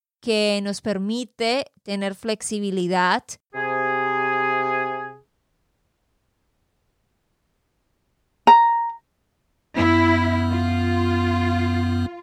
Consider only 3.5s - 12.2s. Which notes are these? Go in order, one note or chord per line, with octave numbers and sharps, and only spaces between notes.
C3 G#4
A#5
F#2 B3 E4
F4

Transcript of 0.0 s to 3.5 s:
que nos permite tener flexibilidad